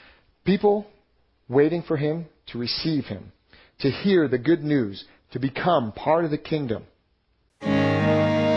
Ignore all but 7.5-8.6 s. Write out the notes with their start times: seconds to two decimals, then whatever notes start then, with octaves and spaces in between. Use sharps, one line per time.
7.63 G#2 D#3 G#3 C#4
8.04 A#3 D#4